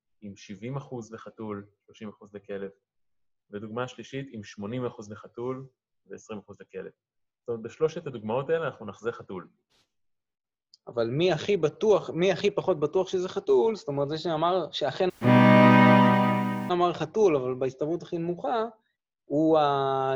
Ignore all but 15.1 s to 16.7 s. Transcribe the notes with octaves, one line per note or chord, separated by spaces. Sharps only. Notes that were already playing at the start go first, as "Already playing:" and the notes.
B2 G3 D#4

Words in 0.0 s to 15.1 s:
עם 70% לחתול, 30% לכלב. ודוגמה שלישית עם 80% לחתול ו-20% לכלב. זאת אומרת, בשלושת הדוגמאות האלה אנחנו נחזה חתול. אבל מי הכי בטוח, מי הכי פחות בטוח שזה חתול, זאת אומרת, זה שאמר, שאכן